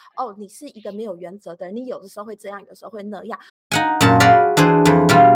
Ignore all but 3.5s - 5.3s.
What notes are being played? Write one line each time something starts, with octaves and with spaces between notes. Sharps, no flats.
D#4 F#5 G#5
F#2 A#2 A5
F#4 G#4 D5 F5 B5
E3 D4 G#4 C5
F2 E3
B2 G3 F4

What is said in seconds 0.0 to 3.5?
哦，你是一个没有原则的人，你有的时候会这样，有的时候会那样。